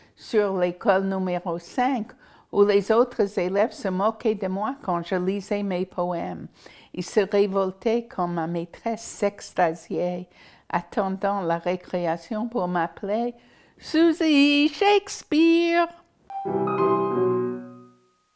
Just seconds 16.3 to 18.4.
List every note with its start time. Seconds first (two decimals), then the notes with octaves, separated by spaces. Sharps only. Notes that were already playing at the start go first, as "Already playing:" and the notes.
Already playing: G5
16.45 C3 E3 G3
16.67 D#6
16.78 C3 E3 G3 C6
17.11 B2
17.16 F#3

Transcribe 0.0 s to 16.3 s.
sur l'école numéro 5, où les autres élèves se moquaient de moi quand je lisais mes poèmes. Ils se révoltaient quand ma maîtresse s'extasiait, attendant la récréation pour m'appeler Susie Shakespeare.